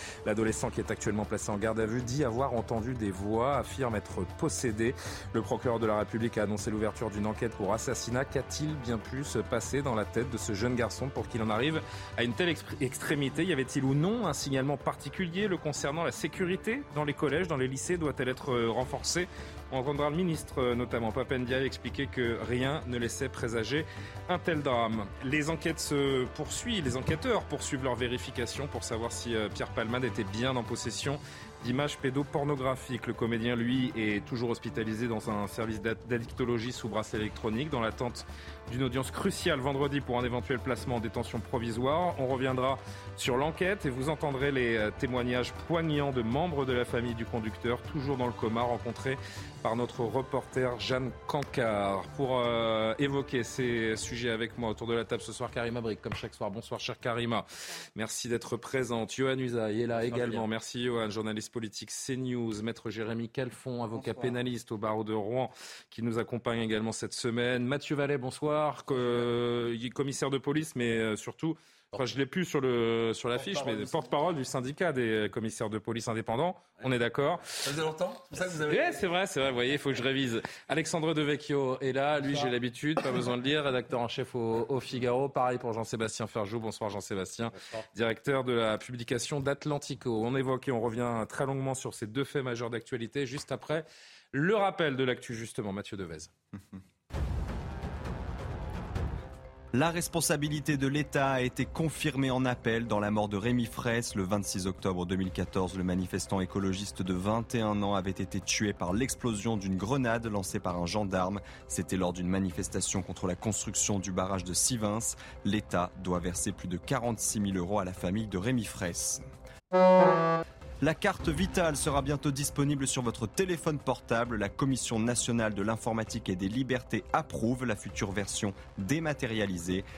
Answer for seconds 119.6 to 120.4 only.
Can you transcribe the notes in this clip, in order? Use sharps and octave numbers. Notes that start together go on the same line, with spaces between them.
F#3
F3
E3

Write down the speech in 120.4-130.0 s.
La carte vitale sera bientôt disponible sur votre téléphone portable. La Commission nationale de l'informatique et des libertés approuve la future version dématérialisée.